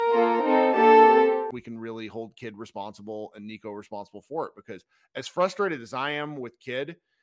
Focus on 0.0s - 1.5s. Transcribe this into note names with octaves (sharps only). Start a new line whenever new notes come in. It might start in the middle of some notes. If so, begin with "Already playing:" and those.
Already playing: A#4
A#3 F4 A4
C4 D#4 A4
A#3 D4 G4 A4 A5
C4 G4